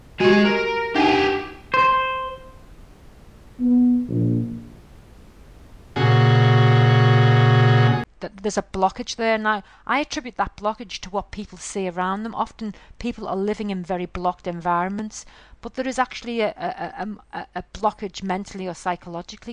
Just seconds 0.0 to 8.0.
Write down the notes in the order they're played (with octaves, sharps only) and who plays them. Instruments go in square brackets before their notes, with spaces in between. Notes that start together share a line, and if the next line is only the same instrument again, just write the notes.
[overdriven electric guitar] G#3 G#5 [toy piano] F#4 G4
[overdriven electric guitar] A#4
[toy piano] D4 D#4 F#5 [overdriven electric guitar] G4 G#5
[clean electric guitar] C5
[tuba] B3
A#1
[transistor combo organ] A#2 C#3 F#4 G#4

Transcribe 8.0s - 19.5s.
that there's a blockage there now. I attribute that blockage to what people see around them. Often people are living in very blocked environments, but there is actually a, a, a, a blockage mentally or psychologically.